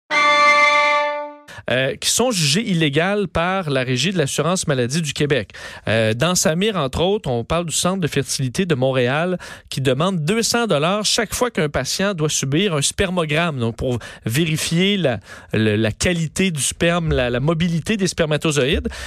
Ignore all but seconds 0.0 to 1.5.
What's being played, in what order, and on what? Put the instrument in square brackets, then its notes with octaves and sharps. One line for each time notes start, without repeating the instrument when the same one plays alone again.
[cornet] D4 [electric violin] D6 C7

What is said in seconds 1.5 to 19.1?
euh, qui sont jugées illégales par la Régie de l'assurance maladie du Québec. Euh, dans Samir, entre autres, on parle du Centre de fertilité de Montréal qui demande 200 dollars chaque fois qu'un patient doit subir un spermogramme, donc pour vérifier la, qualité du sperme, la, la mobilité des spermatozoïdes